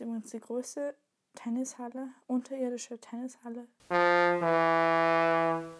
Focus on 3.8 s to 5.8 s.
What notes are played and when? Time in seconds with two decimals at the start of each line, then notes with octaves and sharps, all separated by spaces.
3.91 F3
4.42 E3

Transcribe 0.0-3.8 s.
übrigens die größte Tennishalle, unterirdische Tennishalle